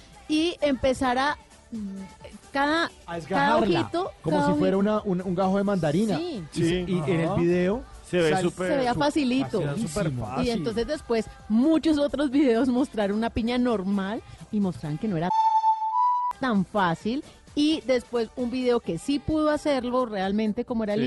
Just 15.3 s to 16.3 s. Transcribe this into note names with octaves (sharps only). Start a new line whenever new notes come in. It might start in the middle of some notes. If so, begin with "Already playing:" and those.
Already playing: A5
B5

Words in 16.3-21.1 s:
tan fácil. Y después un video que sí pudo hacerlo realmente como era el Sí.